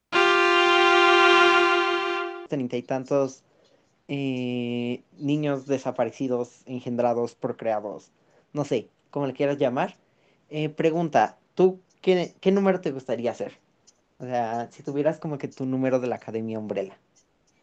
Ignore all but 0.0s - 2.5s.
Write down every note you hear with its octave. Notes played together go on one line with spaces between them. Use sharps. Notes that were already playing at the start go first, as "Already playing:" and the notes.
F4 G4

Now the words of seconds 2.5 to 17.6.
treinta y tantos eh, niños desaparecidos, engendrados, procreados, no sé, como le quieras llamar, eh, pregunta, ¿tú qué, qué número te gustaría ser? O sea, si tuvieras como que tu número de la Academia Umbrella.